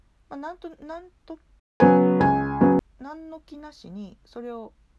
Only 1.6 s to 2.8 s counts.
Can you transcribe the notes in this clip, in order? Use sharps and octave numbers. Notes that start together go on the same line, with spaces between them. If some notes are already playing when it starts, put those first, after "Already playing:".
C#3 F#3 B3 G#5
C#2 G#5
C#3 F#3 B3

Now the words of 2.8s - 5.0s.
何の気なしにそれを